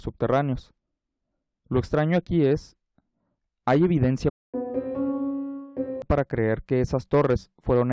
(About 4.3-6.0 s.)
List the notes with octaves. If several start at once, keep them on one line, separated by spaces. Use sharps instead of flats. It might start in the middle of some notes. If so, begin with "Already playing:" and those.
B3
C4
C#4
C4